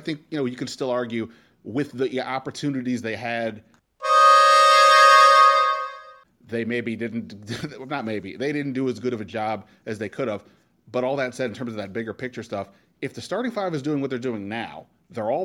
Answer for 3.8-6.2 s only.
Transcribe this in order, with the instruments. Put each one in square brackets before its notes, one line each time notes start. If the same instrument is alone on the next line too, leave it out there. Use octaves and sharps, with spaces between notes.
[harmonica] C5 C#5 D#5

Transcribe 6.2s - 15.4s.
they maybe didn't. not maybe they didn't do as good of a job as they could have. But all that said, in terms of that bigger picture stuff, if the starting five is doing what they're doing now, they're all